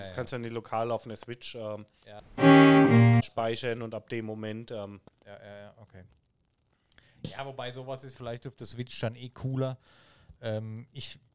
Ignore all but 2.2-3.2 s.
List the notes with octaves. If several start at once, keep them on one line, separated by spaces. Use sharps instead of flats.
D#3 C#4 G4
A#2 A#3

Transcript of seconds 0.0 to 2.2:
Ja, ja. kannst du dann nicht lokal auf einer Switch ähm, Ja.